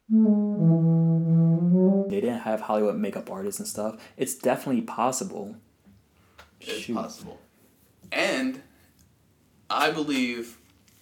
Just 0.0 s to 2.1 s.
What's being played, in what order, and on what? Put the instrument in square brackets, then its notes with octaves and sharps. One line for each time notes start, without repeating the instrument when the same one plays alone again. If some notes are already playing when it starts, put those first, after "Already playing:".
[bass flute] A3
G#3
E3
E3
E3
F3
F#3
G3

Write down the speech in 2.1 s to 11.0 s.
They didn't have Hollywood makeup artists and stuff. It's definitely possible. It's Shoot. possible. And I believe